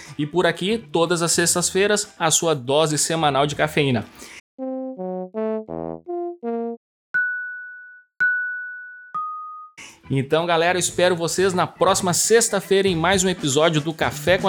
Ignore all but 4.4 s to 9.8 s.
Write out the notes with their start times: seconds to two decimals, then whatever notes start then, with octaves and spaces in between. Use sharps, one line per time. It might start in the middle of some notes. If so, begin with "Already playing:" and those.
4.59 C4
4.97 F#3
5.35 A3
5.68 E2
6.08 F4
6.44 A#3
7.14 F#6
8.20 F#6
9.15 D#6